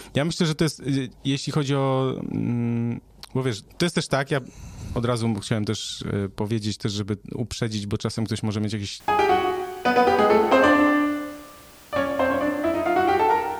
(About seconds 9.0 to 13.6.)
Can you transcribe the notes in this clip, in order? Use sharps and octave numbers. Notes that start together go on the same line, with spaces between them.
G#4 G#5
G4 G5
F#4 F#5
B3 B4
B3 B4
G4
G#3 G#4
A3 A4
C4 C5
D4 D5
D5
C#4 C#5
C4 C5
C#4 C#5
D4 D5
E4 E5
D#4 D#5
F4 F5
F#4 F#5
G4 G5
A4 A5
A#4 A#5